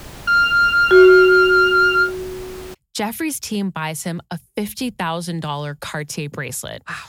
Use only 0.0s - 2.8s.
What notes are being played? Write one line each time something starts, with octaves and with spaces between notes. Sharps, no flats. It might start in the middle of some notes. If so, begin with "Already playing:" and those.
F6
F#4